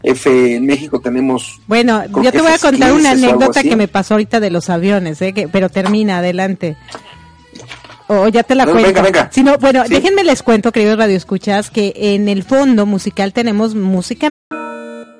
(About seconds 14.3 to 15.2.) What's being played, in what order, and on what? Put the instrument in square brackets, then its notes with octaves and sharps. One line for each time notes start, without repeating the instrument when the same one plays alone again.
[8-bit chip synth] A#3 A#4 D5 [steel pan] D#4 [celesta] E6 F#6 D#7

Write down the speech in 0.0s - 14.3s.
F en México tenemos. Bueno, yo te voy a contar una anécdota que me pasó ahorita de los aviones, ¿eh? que, pero termina, adelante. O ya te la cuento. Venga, venga. Si no, bueno, déjenme les cuento, queridos radioescuchas, que en el fondo musical tenemos música